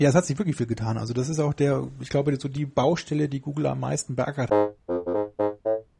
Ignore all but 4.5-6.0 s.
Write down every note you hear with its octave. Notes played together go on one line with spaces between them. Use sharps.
G#2
F2
F2
G#2
G#2
A2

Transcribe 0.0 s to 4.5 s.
Ja, es hat sich wirklich viel getan. Also das ist auch der, ich glaube, so die Baustelle, die Google am meisten beackert